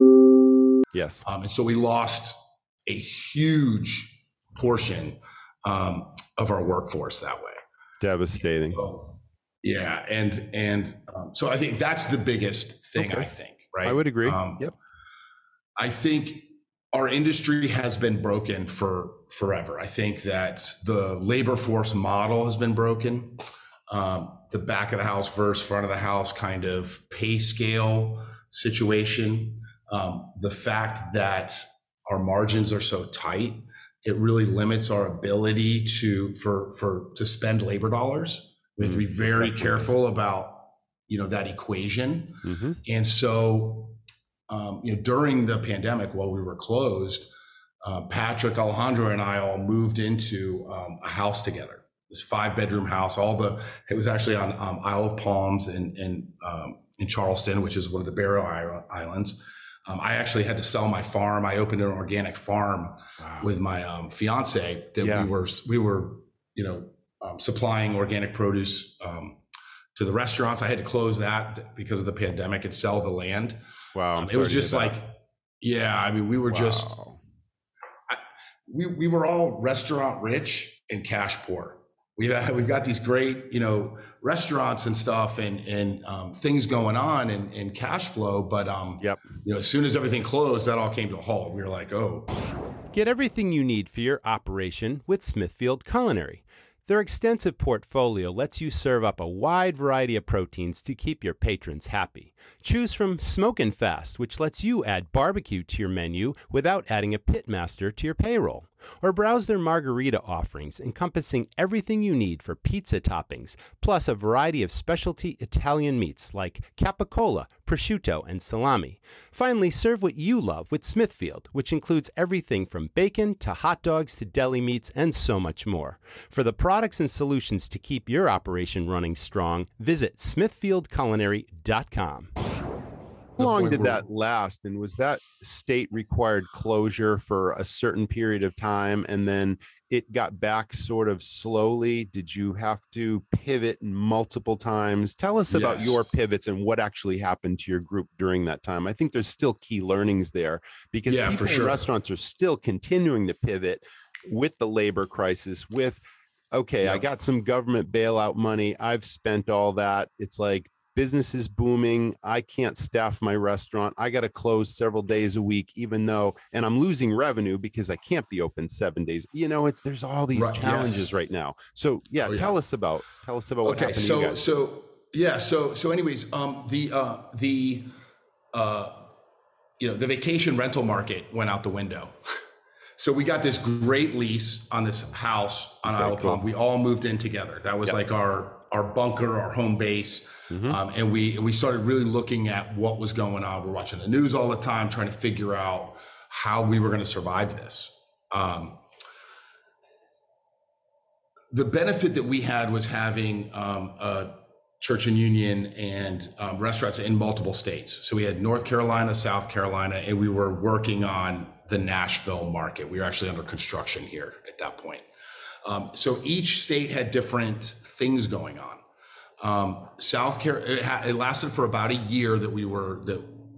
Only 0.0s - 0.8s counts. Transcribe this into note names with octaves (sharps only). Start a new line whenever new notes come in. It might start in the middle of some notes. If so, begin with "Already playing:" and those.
Already playing: C4 G4